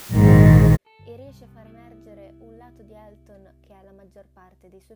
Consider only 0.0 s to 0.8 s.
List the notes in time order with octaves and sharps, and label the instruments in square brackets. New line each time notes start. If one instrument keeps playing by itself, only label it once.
[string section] A#1 G#2 D#3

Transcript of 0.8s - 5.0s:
e riesce a far emergere un lato di Elton che alla maggior parte dei suoi